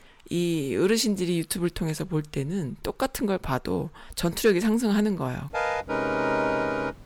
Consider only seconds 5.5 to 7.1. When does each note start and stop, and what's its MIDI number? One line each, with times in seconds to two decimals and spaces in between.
5.54 5.80 70
5.54 5.80 71
5.54 5.80 75
5.54 5.80 77
5.54 5.80 80
5.54 5.80 81
5.89 6.89 48
5.89 6.89 56
5.89 6.89 61
5.89 6.89 63
5.89 6.89 70
5.89 6.89 71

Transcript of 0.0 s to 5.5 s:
이 어르신들이 유튜브를 통해서 볼 때는 똑같은 걸 봐도 전투력이 상승하는 거예요.